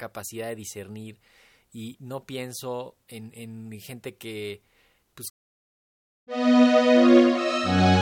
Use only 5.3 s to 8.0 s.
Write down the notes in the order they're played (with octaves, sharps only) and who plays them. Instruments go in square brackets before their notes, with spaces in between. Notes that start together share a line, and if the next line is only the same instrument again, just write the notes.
[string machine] B3 D#5
F4 C#5
D#5 E6
F#2 F#5 G#5